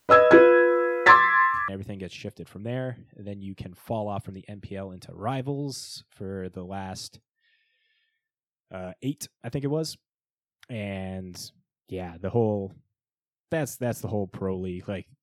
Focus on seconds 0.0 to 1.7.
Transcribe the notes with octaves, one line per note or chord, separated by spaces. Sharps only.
B4 D#5 E6 G#6
F4 B4 G#6
C6 D6 E6 G#6 A6 B6